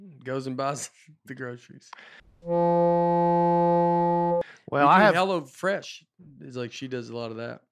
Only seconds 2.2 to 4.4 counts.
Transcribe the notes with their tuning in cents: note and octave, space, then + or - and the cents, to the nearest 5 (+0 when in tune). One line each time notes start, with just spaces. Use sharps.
F3 -25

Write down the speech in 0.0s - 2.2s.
goes and buys the groceries.